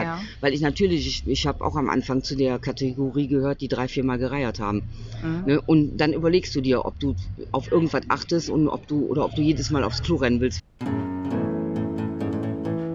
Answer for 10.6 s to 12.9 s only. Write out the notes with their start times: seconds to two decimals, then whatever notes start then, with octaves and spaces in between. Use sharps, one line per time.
10.81 B2
10.86 F#2 A2 C#3
11.25 C#3
11.31 G#2 B2 E3 A3 C#4
11.75 F#2 A2
11.98 A2
12.20 G#2 E3 A3 C#4
12.33 G#2
12.43 A2
12.65 A2 E3